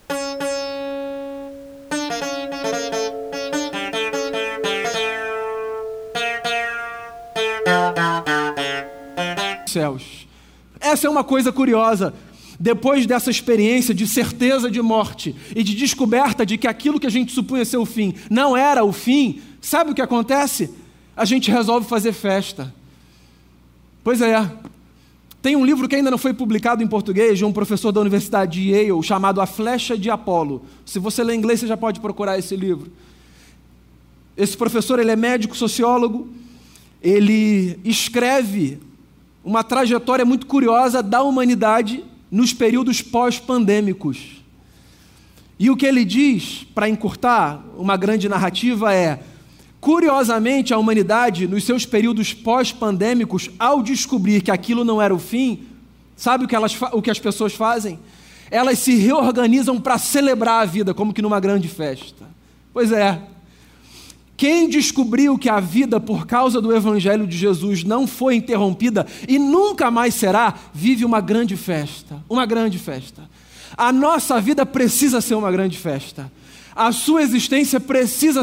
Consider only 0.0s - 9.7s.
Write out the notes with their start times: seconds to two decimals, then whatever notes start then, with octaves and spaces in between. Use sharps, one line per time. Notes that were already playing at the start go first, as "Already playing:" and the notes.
0.10 C#4
0.40 C#4
1.91 D4
2.10 A#3
2.21 C#4
2.52 C#4
2.64 A3
2.73 A#3
2.92 A3
3.32 C#4
3.53 D4
3.73 G3
3.93 A3
4.13 C#4
4.33 A3
4.64 G3
4.84 A#3
4.94 A3
6.15 A#3
6.44 A#3
7.36 A3
7.66 F3
7.96 E3
8.26 D3
8.57 C#3
9.17 F3
9.37 G3